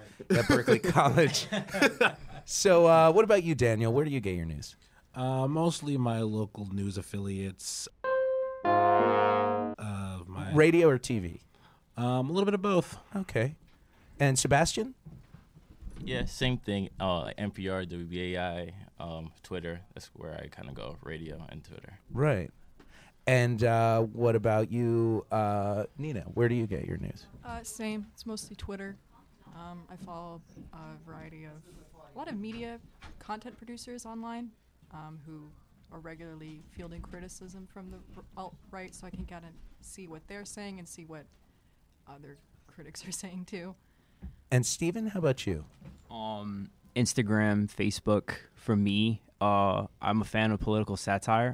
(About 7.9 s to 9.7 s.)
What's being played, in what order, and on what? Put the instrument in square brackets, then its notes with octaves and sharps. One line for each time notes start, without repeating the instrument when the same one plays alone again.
[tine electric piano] C5
[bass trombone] G#2 [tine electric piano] F4
[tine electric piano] A#3